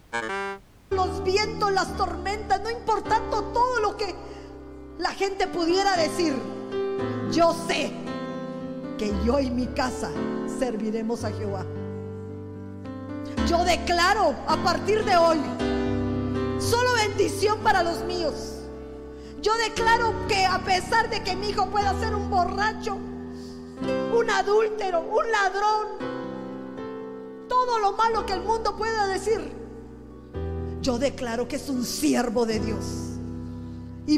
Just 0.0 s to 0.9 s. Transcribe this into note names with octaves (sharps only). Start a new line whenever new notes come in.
A#2
A2
G3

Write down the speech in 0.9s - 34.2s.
los vientos, las tormentas, no importando todo lo que la gente pudiera decir. Yo sé que yo y mi casa serviremos a Jehová. Yo declaro a partir de hoy solo bendición para los míos. Yo declaro que a pesar de que mi hijo pueda ser un borracho, un adúltero, un ladrón, todo lo malo que el mundo pueda decir, yo declaro que es un siervo de Dios. Y